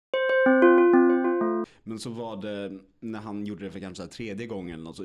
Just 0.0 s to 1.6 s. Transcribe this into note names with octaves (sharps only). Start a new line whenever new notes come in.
C5
C5
C4
F4
F4
C4
C5
F4
A3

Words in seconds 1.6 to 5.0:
Men så var det när han gjorde det för kanske tredje gången eller något, så